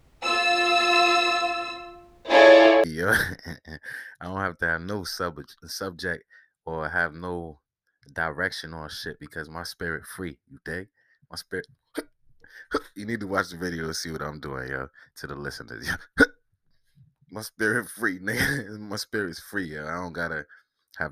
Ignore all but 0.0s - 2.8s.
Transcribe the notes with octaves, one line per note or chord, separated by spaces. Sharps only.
F4 E6
E4 F4 G#4 A4 C#5 D5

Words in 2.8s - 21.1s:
yo. I don't have to have no sub subject or have no direction on shit because my spirit free. You dig? My spirit. you need to watch the video to see what I'm doing, yo. To the listeners, my spirit free, nigga. my spirit's free, yo. I don't gotta have